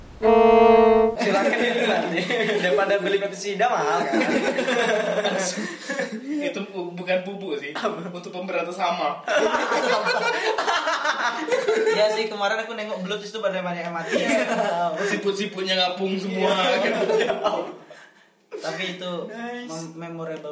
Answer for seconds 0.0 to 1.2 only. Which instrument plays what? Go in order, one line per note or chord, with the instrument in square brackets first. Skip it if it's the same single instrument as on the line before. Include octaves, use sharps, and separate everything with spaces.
[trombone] A3 [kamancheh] A#3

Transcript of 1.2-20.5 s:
Silakan dinikmati. Daripada beli pestisida mahal kan. itu bu- bukan pupuk sih. Untuk pemberantas hama. ya sih kemarin aku nengok bluetooth tuh pada banyak yang mati. Siput-siputnya ngapung semua. Tapi itu mem- memorable